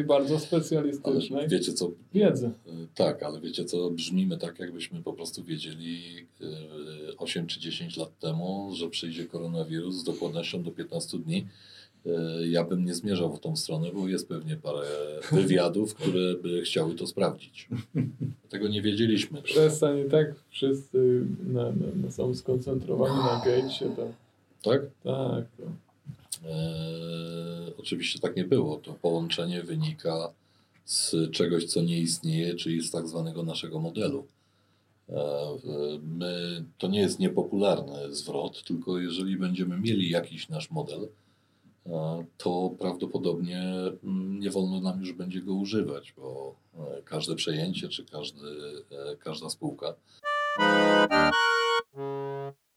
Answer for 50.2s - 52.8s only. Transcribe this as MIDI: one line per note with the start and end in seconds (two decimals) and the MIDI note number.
50.24 50.56 74
50.58 51.04 53
50.58 51.04 56
50.58 51.04 63
50.58 51.04 71
50.58 51.04 83
51.11 51.29 39
51.11 51.29 55
51.11 51.29 62
51.11 51.29 75
51.11 51.29 79
51.11 51.29 89
51.31 51.79 70
51.31 51.79 85
51.31 51.79 90
51.95 52.49 49